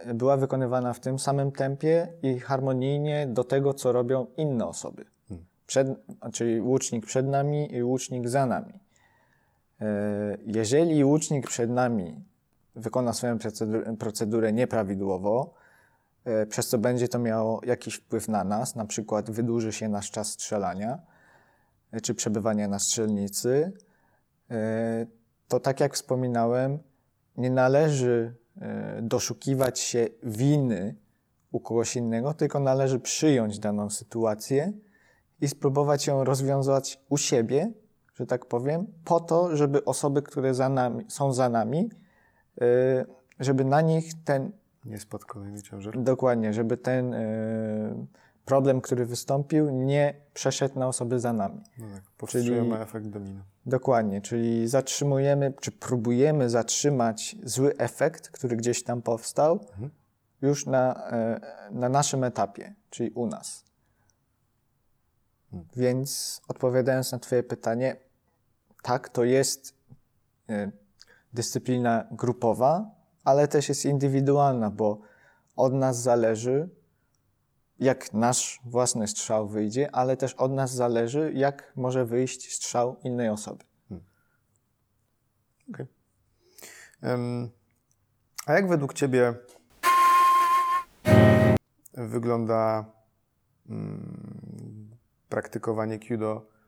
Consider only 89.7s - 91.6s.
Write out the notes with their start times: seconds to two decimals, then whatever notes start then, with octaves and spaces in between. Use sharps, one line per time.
89.84 C6
91.06 F#2 A2 C3 D#5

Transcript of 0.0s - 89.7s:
była wykonywana w tym samym tempie i harmonijnie do tego, co robią inne osoby. Przed, czyli łucznik przed nami i łucznik za nami. E, Jeżeli łucznik przed nami wykona swoją procedurę, nieprawidłowo, e, przez co będzie to miało jakiś wpływ na nas, na przykład wydłuży się nasz czas strzelania e, czy przebywania na strzelnicy, to tak jak wspominałem, nie należy doszukiwać się winy u kogoś innego, tylko należy przyjąć daną sytuację i spróbować ją rozwiązać u siebie, że tak powiem, po to, żeby osoby, które za nami, są za nami, e, żeby na nich ten Nie spadł kolejny ciężar. Dokładnie, żeby ten y, problem, który wystąpił, nie przeszedł na osoby za nami. No tak, powstrzymujemy Czyli- efekt domino. Dokładnie, czyli zatrzymujemy, czy próbujemy zatrzymać zły efekt, który gdzieś tam powstał, już na, e, na naszym etapie, czyli u nas. Więc odpowiadając na Twoje pytanie, tak, to jest e, dyscyplina grupowa, ale też jest indywidualna, bo od nas zależy, jak nasz własny strzał wyjdzie, ale też od nas zależy, jak może wyjść strzał innej osoby. Okej. Em, A jak według Ciebie